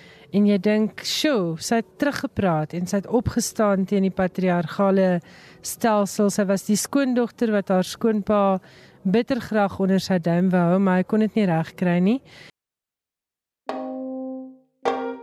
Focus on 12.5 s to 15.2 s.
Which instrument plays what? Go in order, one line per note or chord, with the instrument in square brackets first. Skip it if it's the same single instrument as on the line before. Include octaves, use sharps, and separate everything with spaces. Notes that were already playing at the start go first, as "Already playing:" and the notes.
[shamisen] D#3 [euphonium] C4
[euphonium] C4 [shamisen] G4 C5 [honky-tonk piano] A#4